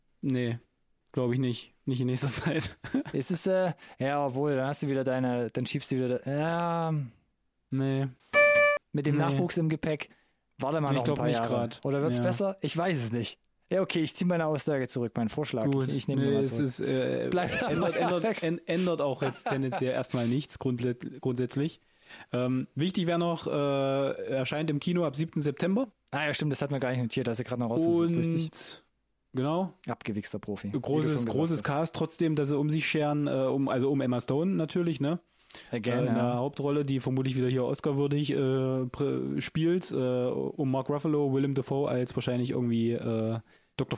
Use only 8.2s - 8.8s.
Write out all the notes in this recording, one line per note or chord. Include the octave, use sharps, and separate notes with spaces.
D5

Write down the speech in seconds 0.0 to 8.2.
nee, glaube ich nicht. Nicht in nächster Zeit. Es ist, äh, ja, obwohl, dann hast du wieder deine, dann schiebst du wieder, ja, nee.